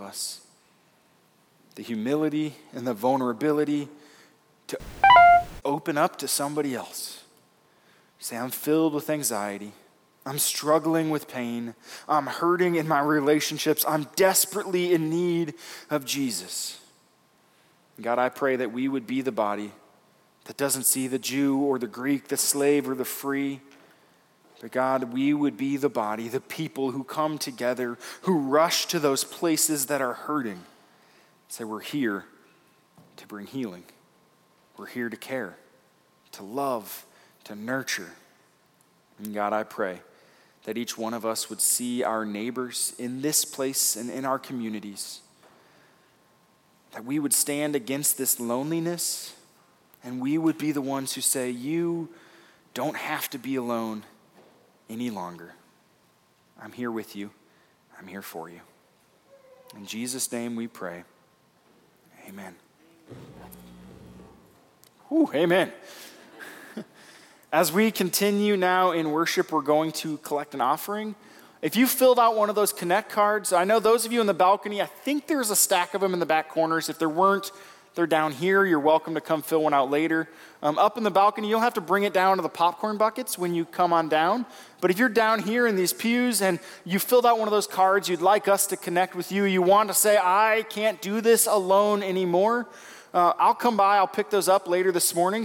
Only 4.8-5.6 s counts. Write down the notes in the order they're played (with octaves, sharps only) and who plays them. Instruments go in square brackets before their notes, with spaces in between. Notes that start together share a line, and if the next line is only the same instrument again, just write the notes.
[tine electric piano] G5
B5
F5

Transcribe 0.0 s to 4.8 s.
us the humility and the vulnerability to